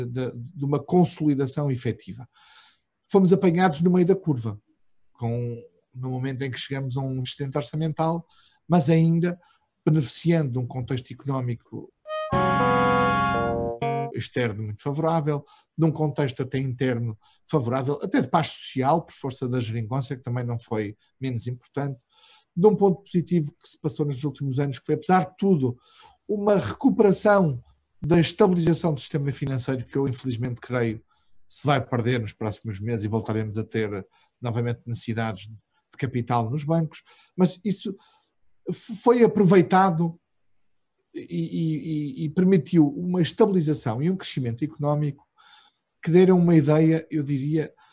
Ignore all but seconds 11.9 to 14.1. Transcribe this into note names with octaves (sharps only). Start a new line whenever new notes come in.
D#5
F1 C2 G2 F#3 F5 G#5 C#6
B3
A#2
C#3 A#3